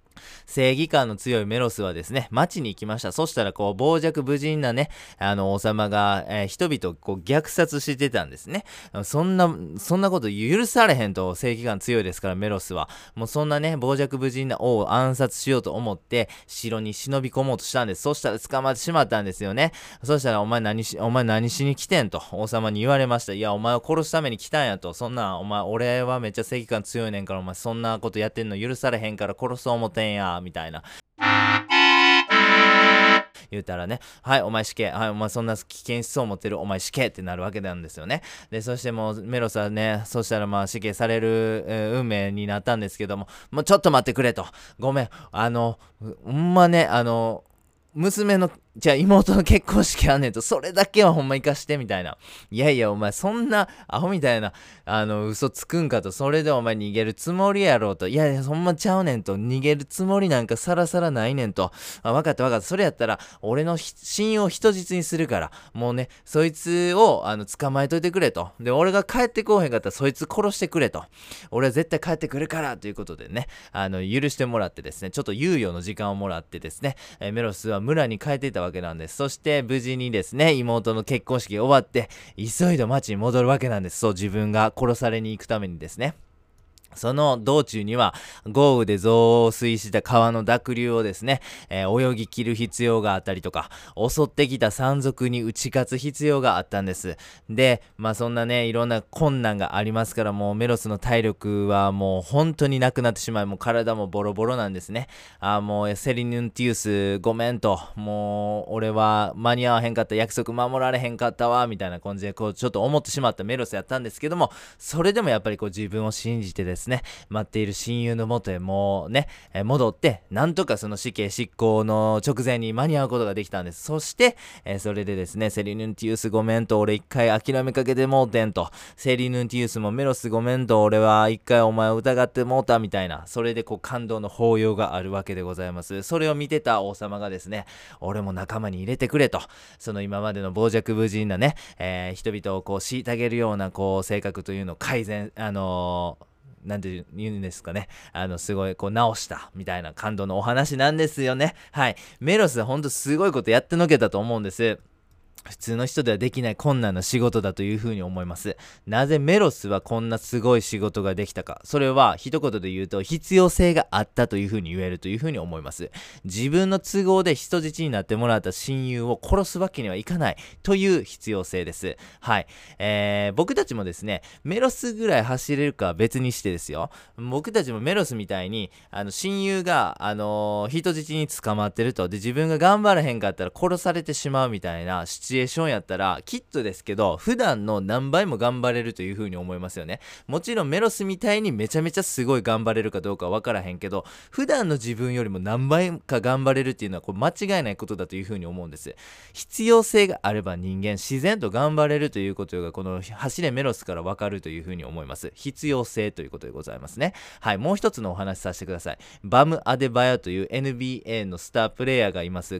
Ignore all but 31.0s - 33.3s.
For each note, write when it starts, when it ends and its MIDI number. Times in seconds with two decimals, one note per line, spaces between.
31.20 31.56 44
31.20 31.56 60
31.20 31.56 62
31.70 32.20 61
31.70 32.20 65
31.70 32.20 78
31.70 32.20 81
31.70 32.20 83
31.70 32.20 84
32.29 33.16 55
32.29 33.16 56
32.29 33.16 60
32.29 33.16 64
32.29 33.16 69